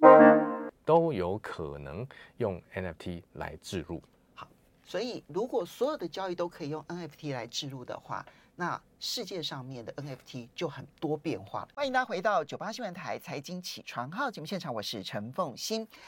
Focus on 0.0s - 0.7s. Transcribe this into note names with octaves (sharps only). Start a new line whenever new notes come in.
D#3 C4 D#4
A#3 D4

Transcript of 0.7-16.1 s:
都有可能用 NFT 来置入。所以，如果所有的交易都可以用 NFT 来置入的话，那世界上面的 NFT 就很多变化了。欢迎大家回到九八新闻台财经起床号节目现场，我是陈凤欣。